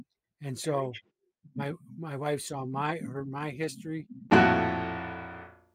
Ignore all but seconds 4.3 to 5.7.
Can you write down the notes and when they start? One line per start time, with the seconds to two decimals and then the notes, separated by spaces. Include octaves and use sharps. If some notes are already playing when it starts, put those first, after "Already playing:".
4.31 A#1 F2 A2 F#4 F#6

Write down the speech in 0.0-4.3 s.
And so my my wife saw my her my history.